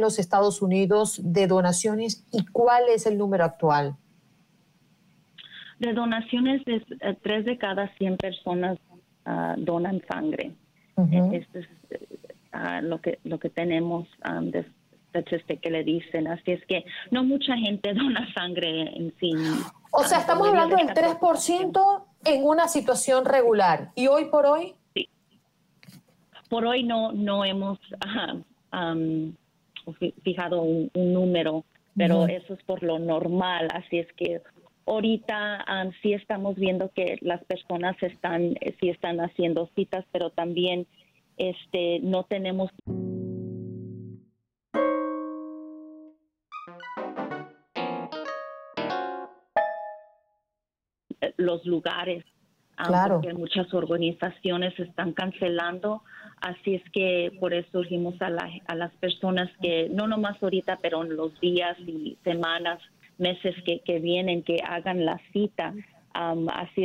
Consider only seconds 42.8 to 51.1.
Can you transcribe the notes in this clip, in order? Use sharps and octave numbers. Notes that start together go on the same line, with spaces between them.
A2 C3 F#3 A#3
D#4 C5 C#5
D6 D#6
F3
B5 F#6
G3 A3 C4 D#4 F#4
D#3 E3 G3 A3 C4 D4
D3 D#3 F#4 F#5
E3 F3 A#3 B3 C#4
D#4 A#4
C#5 D#5
A#2 D#3 G3 D4 E4
C#4 F4 F#4 C5
D#5 E5 G#5 A6